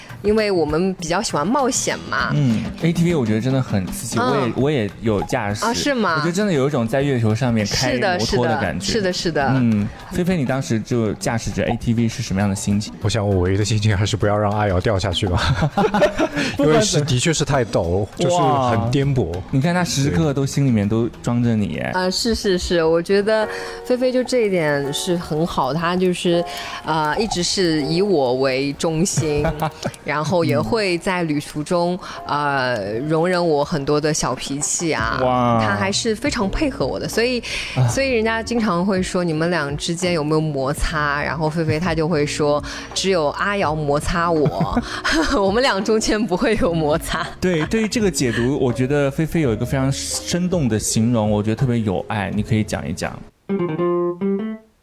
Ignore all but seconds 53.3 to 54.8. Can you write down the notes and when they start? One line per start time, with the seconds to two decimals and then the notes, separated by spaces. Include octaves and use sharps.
53.49 G3
53.59 F3
53.69 D#3
53.79 F3
54.21 G3
54.39 A3